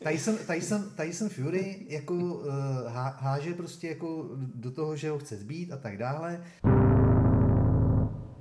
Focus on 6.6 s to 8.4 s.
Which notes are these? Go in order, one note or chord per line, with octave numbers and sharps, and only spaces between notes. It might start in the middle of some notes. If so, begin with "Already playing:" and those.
D#1 G#2 C3 G3